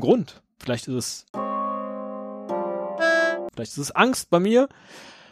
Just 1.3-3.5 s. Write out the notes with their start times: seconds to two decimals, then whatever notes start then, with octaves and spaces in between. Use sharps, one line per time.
1.34 G#3 C4 C#5
2.49 F3 G3
3.00 E4